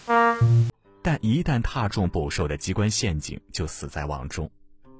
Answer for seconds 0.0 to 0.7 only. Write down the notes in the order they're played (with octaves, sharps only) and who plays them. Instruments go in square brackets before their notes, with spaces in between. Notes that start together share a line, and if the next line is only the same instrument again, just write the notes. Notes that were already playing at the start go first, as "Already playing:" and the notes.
[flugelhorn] A#3
[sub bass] A#2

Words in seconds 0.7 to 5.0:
但一旦踏中捕兽的机关陷阱，就死在网中。”